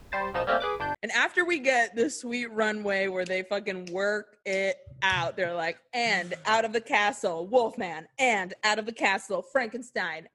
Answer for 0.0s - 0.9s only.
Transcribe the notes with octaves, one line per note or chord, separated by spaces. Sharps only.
G3 C5 A6
A#1 B2 F3 D#4 E7
G3 A3 A#3 C4 C#4 G4
G#4 B4 D6
G1 D4 G6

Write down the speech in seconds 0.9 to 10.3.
And after we get this sweet runway where they fucking work it out, they're like, and out of the castle, Wolfman, and out of the castle, Frankenstein,